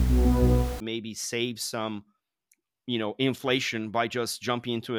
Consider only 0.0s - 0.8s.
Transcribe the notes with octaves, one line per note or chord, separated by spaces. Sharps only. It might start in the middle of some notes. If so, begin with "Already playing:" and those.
Already playing: B1
B2
B3
B1